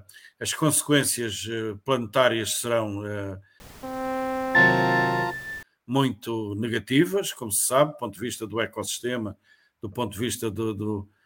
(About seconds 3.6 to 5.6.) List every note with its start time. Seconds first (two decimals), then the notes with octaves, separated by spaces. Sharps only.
3.84 C4
4.55 D#2 C3 F#3 F4 A5 A#5 A6